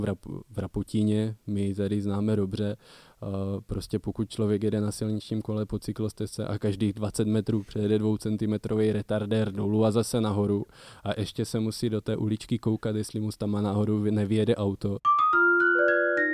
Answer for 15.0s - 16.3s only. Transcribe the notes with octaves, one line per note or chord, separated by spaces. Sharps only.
D6
D#6
F4 F6
F#6
B4 D5
G#6
D#4 A#6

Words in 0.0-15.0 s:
Rap, v Rapotíně, my ji tady známe dobře. Prostě pokud člověk jede na silničním kole po cyklostezce a každých 20 metrů přejede 2 cm retardér dolů a zase nahoru a ještě se musí do té uličky koukat, jestli mu tam nahoru nevyjede auto.